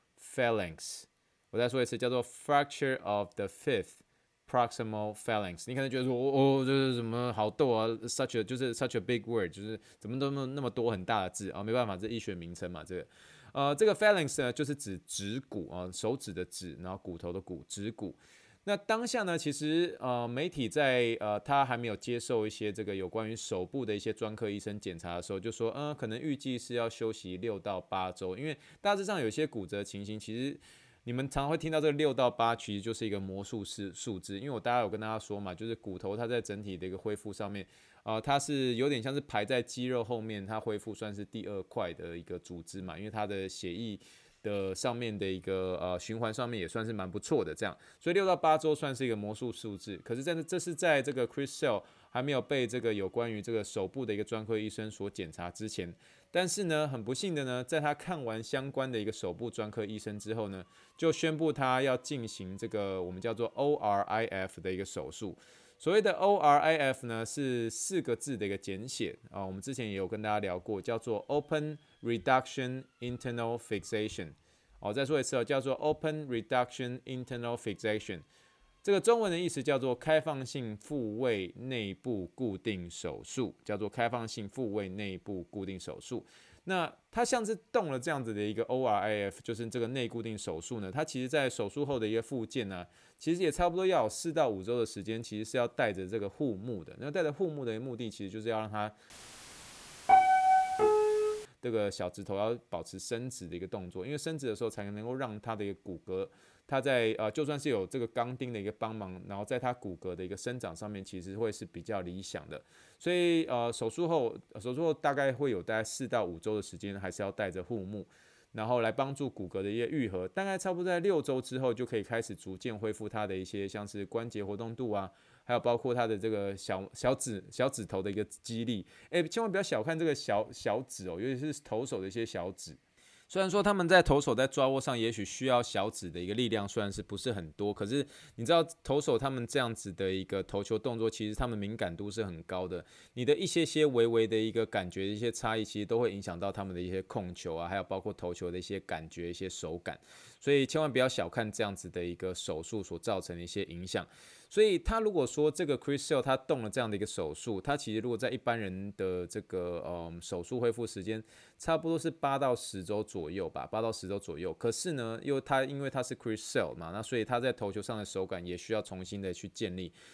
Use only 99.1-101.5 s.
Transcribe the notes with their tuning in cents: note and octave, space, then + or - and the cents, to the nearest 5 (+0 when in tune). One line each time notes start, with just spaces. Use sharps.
F#5 +35
G#4 +40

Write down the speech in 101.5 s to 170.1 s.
这个小指头要保持伸直的一个动作，因为伸直的时候才能够让它的一个骨骼。它在呃，就算是有这个钢钉的一个帮忙，然后在它骨骼的一个生长上面，其实会是比较理想的。所以呃，手术后，手术后大概会有大概四到五周的时间，还是要带着护目，然后来帮助骨骼的一些愈合。大概差不多在六周之后，就可以开始逐渐恢复它的一些像是关节活动度啊，还有包括它的这个小小指小指头的一个肌力。诶，千万不要小看这个小小指哦，尤其是投手的一些小指。虽然说他们在投手在抓握上也许需要小指的一个力量，虽然是不是很多，可是你知道投手他们这样子的一个投球动作，其实他们敏感度是很高的。你的一些些微微的一个感觉，一些差异，其实都会影响到他们的一些控球啊，还有包括投球的一些感觉、一些手感。所以千万不要小看这样子的一个手术所造成的一些影响。所以他如果说这个 Chris Sale 他动了这样的一个手术，他其实如果在一般人的这个嗯手术恢复时间，差不多是八到十周左左右吧，八到十周左右。可是呢，又他因为他是 Chris Sale 嘛，那所以他在投球上的手感也需要重新的去建立。